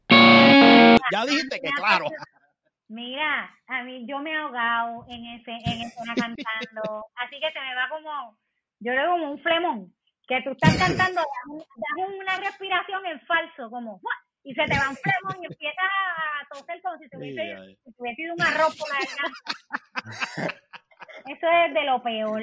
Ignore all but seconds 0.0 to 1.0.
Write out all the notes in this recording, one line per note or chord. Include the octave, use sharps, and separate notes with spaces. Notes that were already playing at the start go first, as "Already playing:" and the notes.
A#2 C#5
C#4
A#3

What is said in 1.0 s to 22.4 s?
ya dijiste que claro. Mira, a mí yo me he ahogado en ese, en escena cantando, así que se me va como, yo veo como un flemón, que tú estás cantando, das, un- das una respiración en falso, como, ¡fua! Y se te va un flemón y empiezas a toser como si te hubiese, si hubiese ido un arroz por la garganta. Eso es de lo peor.